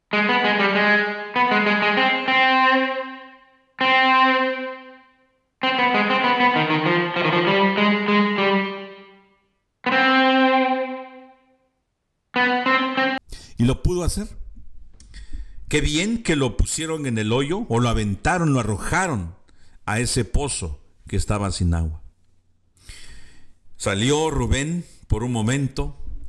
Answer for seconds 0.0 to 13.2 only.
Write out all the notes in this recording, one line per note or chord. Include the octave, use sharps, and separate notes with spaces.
G#3
B3
G#3
G3
G#3
B3
G#3
G#3
G#3
C4
C4
C4
C4
B3
G#3
C4
B3
B3
D#3
D#3
F3
F3
D#3
F3
G3
G#3
G#3
G3
B3
C4
B3
C4
C4